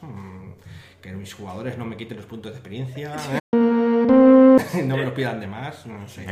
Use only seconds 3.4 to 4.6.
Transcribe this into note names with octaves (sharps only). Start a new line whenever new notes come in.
A#3
C4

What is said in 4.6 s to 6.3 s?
no me los pidan de más, no sé.